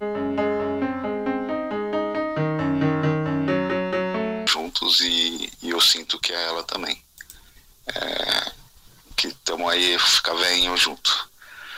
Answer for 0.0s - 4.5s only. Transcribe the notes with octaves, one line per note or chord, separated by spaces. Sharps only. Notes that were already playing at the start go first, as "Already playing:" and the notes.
Already playing: G#3
F#2
G#3
F#2
C4
G#3
C4
D#4
G#3
D#4
D#4
D#3
F#2
D#3
D#3
F#2
F#3
F#3
F#3
A3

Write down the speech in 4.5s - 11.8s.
juntos e, e, eu sinto que é ela também. É, que estamos aí, ficar velhinho junto.